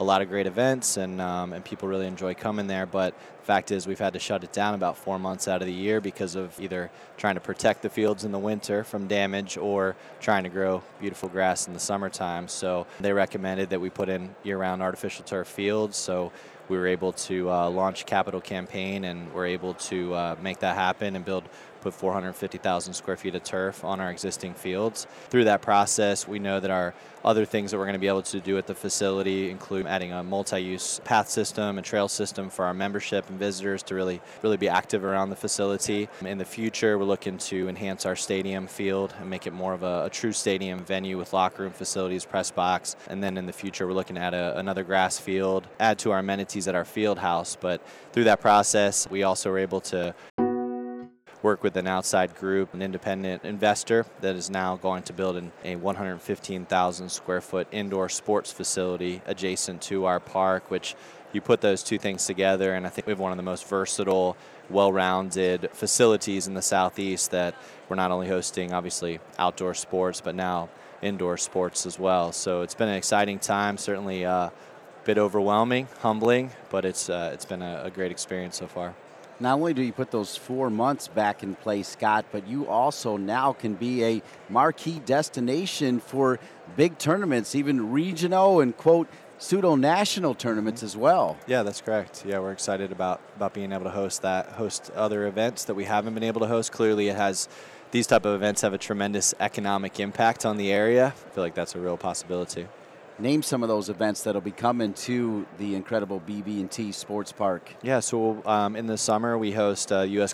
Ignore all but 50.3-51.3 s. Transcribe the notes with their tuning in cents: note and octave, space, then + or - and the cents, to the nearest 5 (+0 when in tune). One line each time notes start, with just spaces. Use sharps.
B3 -15 F#4 +0